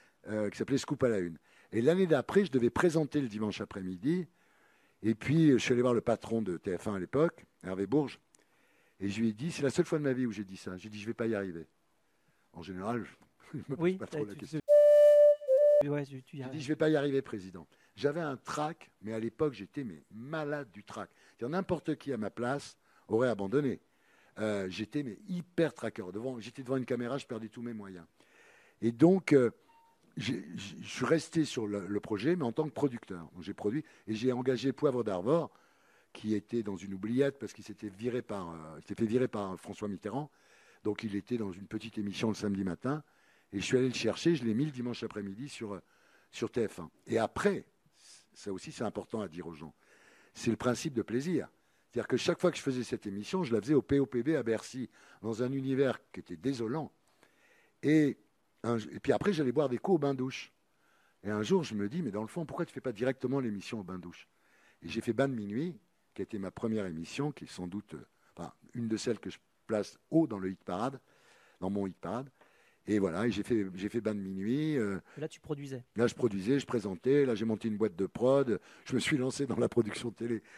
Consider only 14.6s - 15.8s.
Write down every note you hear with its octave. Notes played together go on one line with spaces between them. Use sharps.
D5
C5
D5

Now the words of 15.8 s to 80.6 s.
j'ai dit, je ne vais pas y arriver, président. J'avais un trac, mais à l'époque, j'étais mais malade du trac. N'importe qui à ma place aurait abandonné. Euh, j'étais mais hyper traqueur. Devant, j'étais devant une caméra, je perdais tous mes moyens. Et donc, euh, je suis resté sur le, le, projet, mais en tant que producteur. J'ai produit et j'ai engagé Poivre d'Arvor, qui était dans une oubliette parce qu'il s'était viré par, euh, fait virer par François Mitterrand. Donc il était dans une petite émission le samedi matin. Et je suis allé le chercher, je l'ai mis le dimanche après-midi sur, euh, sur TF1. Et après, ça aussi c'est important à dire aux gens, c'est le principe de plaisir. C'est-à-dire que chaque fois que je faisais cette émission, je la faisais au POPB à Bercy, dans un univers qui était désolant. Et, puis après, j'allais boire des coups au bain-douche. Et un jour, je me dis, mais dans le fond, pourquoi tu ne fais pas directement l'émission au bain-douche Et j'ai fait bain de minuit, qui a été ma première émission, qui est sans doute euh, une de celles que je place haut dans le hit parade, dans mon hit parade. Et voilà, j'ai fait, j'ai fait bain de minuit. Euh, là, tu produisais. Là, je produisais, je présentais. Là, j'ai monté une boîte de prod. Je me suis lancé dans la production télé